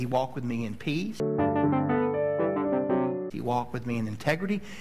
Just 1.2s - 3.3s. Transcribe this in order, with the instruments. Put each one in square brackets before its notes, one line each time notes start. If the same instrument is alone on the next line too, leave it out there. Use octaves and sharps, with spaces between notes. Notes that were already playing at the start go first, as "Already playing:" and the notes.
Already playing: [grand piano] D3 F#3 A3
[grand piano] G2 [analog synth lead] D4
[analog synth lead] D4
[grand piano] D3
[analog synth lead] C4
[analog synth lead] B3 [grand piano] A4
[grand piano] D5
[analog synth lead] E3 [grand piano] G3
[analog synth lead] D3
[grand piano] D4
[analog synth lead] C3
[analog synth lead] C3 [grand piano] F#3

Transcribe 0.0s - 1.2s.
He walked with me in peace.